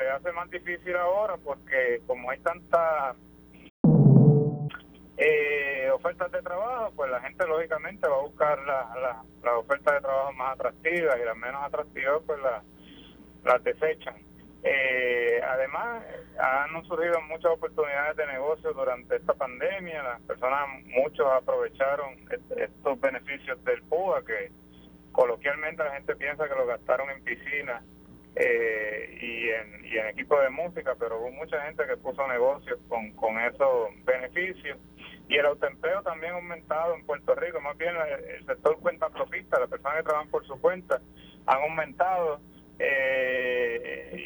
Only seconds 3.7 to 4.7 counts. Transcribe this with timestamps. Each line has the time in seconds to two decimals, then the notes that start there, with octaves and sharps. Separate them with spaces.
3.84 D#3
3.95 C#3
4.05 C3
4.16 D3